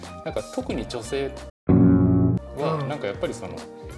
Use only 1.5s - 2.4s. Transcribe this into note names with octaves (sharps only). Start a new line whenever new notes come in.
A#1 F#2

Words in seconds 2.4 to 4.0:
はうん。なんかやっぱりその